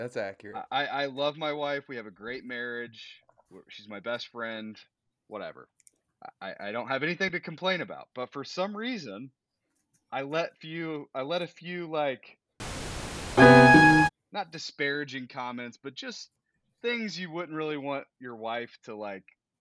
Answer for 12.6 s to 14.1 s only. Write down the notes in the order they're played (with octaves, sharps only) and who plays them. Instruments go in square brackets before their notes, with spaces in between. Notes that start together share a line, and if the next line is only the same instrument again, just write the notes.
[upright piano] C3 B3 [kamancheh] G#5
[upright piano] D#3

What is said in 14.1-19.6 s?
not disparaging comments, but just things you wouldn't really want your wife to like